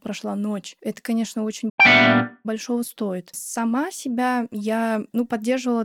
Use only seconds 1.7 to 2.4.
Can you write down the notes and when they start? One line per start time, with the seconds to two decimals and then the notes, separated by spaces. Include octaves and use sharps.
1.79 G5
1.85 A#2 G3 B3 D4 E5 F#5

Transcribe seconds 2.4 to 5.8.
большого стоит. Происходит. Сама себя я, ну, поддерживала